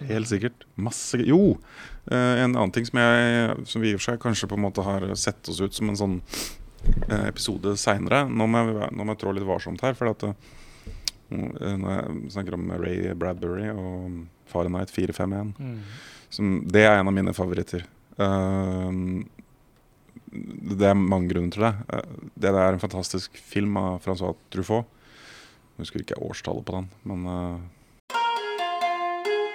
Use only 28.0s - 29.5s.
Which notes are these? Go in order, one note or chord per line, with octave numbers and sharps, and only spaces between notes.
C5
A#4
G#4
F4
F4
G#4